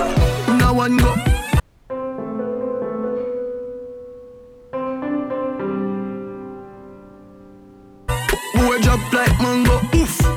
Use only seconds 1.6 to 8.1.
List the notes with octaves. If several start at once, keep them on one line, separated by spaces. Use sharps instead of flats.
C4
A3
B3
C4
A3
B3
C4
D4
C4
G3